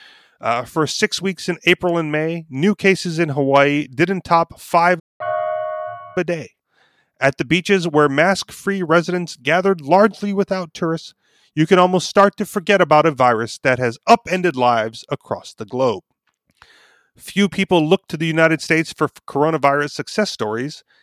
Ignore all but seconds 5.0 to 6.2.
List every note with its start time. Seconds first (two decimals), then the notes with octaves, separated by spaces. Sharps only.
5.20 D#5 F5 C#6 F#6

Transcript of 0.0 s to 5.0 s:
Uh, for six weeks in April and May, new cases in Hawaii didn't top five